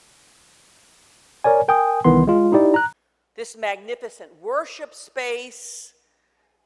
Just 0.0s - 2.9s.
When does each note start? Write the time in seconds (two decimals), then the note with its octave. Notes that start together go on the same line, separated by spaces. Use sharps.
1.44 A#4 C#5 D5 G#5
1.68 A#4 G5 G#5 D#6
2.04 C2 D#3 E3 B3 C6
2.27 G#3 F4
2.52 D#4 E4 G4 D5
2.74 A#5 F#6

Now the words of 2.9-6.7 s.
this magnificent worship space,